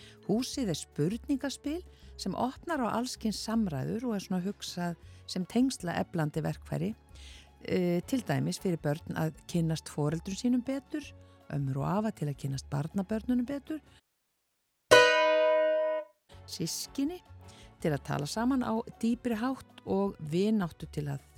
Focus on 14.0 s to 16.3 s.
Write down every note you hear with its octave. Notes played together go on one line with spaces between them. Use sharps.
D#4 B4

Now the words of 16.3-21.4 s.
sískinni til að tala saman á dýbri hátt og vináttu til að